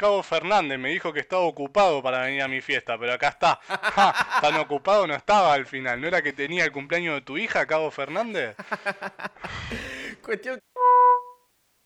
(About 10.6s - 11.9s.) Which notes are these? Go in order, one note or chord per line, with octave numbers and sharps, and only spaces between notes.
B4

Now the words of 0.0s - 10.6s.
cabo Fernández, me dijo que estaba ocupado para venir a mi fiesta, pero acá está. Ja, tan ocupado no estaba al final, ¿no era que tenía el cumpleaños de tu hija, cabo Fernández? Cuestión